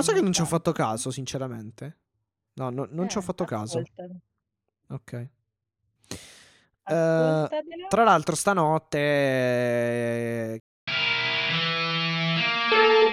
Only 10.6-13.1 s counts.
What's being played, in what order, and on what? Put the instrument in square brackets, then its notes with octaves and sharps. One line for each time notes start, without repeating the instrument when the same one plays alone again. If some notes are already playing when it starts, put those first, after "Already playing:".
[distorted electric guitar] E4 A#4
E3
A#3
[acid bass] A4